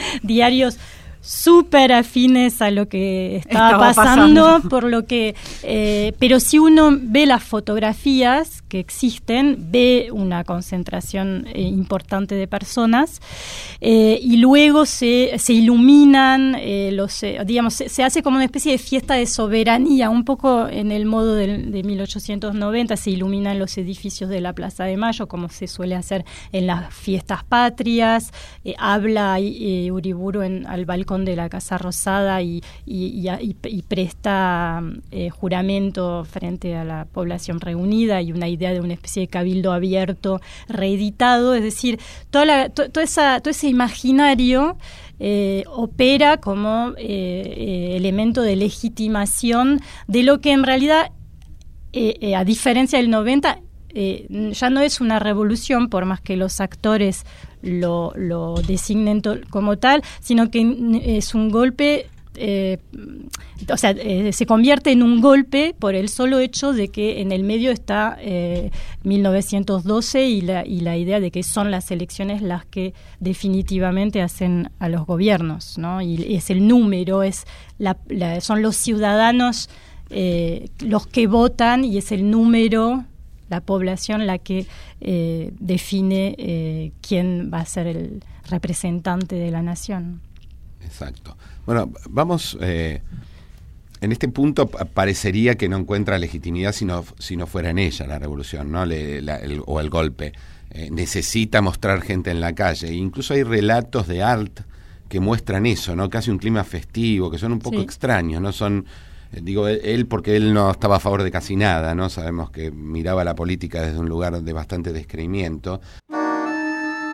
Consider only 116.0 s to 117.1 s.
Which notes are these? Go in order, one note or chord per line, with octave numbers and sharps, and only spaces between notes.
A#3 D4 D#4 F#4
A5 E6